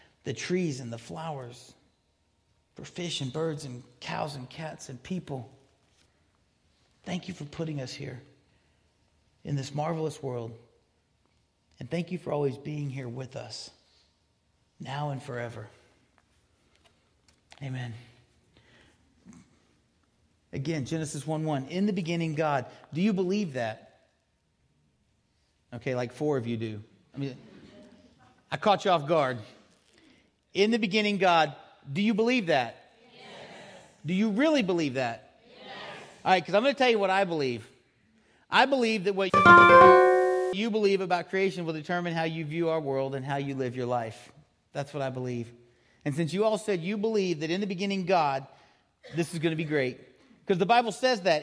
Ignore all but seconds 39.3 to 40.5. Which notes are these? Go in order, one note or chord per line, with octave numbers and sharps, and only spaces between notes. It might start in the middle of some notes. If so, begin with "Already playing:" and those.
D5
F4
D5
C5
F#4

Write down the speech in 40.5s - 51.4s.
you believe about creation will determine how you view our world and how you live your life. That's what I believe. And since you all said you believe that in the beginning, God, this is going to be great. Because the Bible says that.